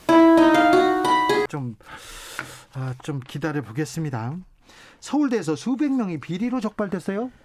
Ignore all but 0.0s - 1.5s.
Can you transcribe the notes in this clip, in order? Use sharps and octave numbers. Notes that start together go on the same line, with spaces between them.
E4
D#4
F5
F#4
B5
G#4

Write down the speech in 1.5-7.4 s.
좀, 아, 좀 기다려 보겠습니다. 서울대에서 수백 명이 비리로 적발됐어요?